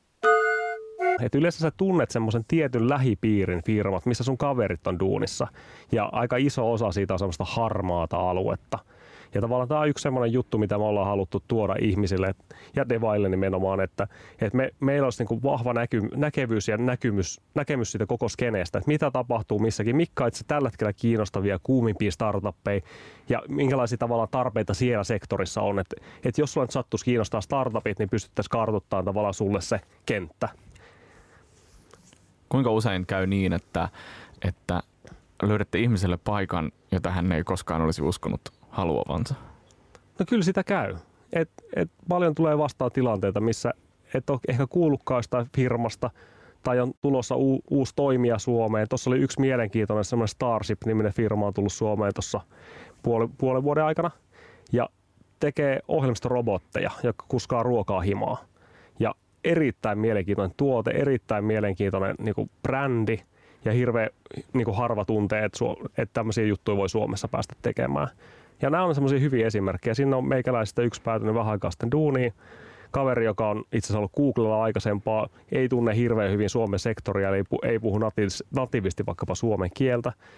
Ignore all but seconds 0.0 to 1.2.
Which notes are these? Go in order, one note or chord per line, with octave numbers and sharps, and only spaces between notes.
A4 F5 D#6 F#6
F#4 F5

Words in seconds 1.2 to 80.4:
Et yleensä sä tunnet semmoisen tietyn lähipiirin firmat, missä sun kaverit on duunissa. Ja aika iso osa siitä on semmoista harmaata aluetta. Ja tavallaan tämä on yksi semmoinen juttu, mitä me ollaan haluttu tuoda ihmisille ja devaille nimenomaan, että, että me, meillä olisi niin vahva näky, näkevyys ja näkymys, näkemys siitä koko skeneestä, että mitä tapahtuu missäkin, mikä itse tällä hetkellä kiinnostavia, kuumimpia startuppeja ja minkälaisia tavallaan tarpeita siellä sektorissa on. Että, että jos sulla nyt sattuisi kiinnostaa startupit, niin pystyttäisiin kartoittamaan tavallaan sulle se kenttä. Kuinka usein käy niin, että, että löydätte ihmiselle paikan, jota hän ei koskaan olisi uskonut haluavansa? No kyllä sitä käy. Et, et paljon tulee vastaan tilanteita, missä et ole ehkä kuullutkaan firmasta tai on tulossa u, uusi toimija Suomeen. Tuossa oli yksi mielenkiintoinen semmoinen Starship-niminen firma on tullut Suomeen tuossa puoli, puolen vuoden aikana ja tekee ohjelmistorobotteja, jotka kuskaa ruokaa himaa. Ja erittäin mielenkiintoinen tuote, erittäin mielenkiintoinen niin brändi ja hirveän niin kuin harva tuntee, että, että tämmöisiä juttuja voi Suomessa päästä tekemään. Ja nämä on semmoisia hyviä esimerkkejä. Siinä on meikäläisistä yksi päätynyt vähän aikaa sitten duuniin, kaveri, joka on itse asiassa ollut Googlella aikaisempaa, ei tunne hirveän hyvin Suomen sektoria, eli ei puhu natiivisti vaikkapa suomen kieltä.